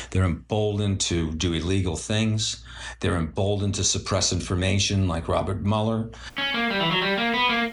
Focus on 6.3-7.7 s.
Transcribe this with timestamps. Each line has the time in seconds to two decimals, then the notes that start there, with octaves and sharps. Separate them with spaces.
6.38 C#4
6.54 A#3
6.70 G3
6.80 E3
6.91 F#3
7.02 G3
7.18 A#3
7.34 B3
7.49 A#3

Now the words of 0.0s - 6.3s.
They're emboldened to do illegal things. They're emboldened to suppress information like Robert Mueller.